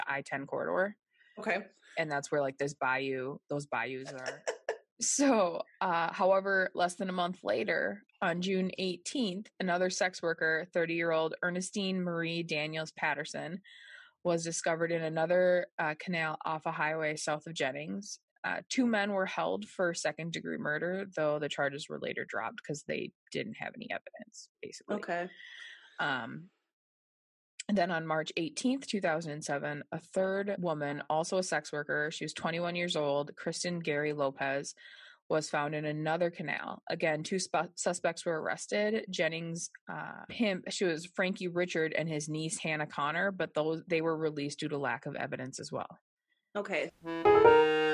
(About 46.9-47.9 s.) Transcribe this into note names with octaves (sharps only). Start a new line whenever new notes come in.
E3
E3 G#4
A4
D#3 A#4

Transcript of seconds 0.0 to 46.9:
the I ten corridor. Okay, and that's where like this bayou, those bayous are. So, uh, however, less than a month later, on June 18th, another sex worker, 30 year old Ernestine Marie Daniels Patterson, was discovered in another uh, canal off a highway south of Jennings. Uh, two men were held for second degree murder, though the charges were later dropped because they didn't have any evidence, basically. Okay. Um, and then on March 18th, 2007, a third woman, also a sex worker, she was 21 years old, Kristen Gary Lopez, was found in another canal. Again, two sp- suspects were arrested. Jennings, uh, him, she was Frankie Richard and his niece Hannah Connor, but those they were released due to lack of evidence as well. Okay,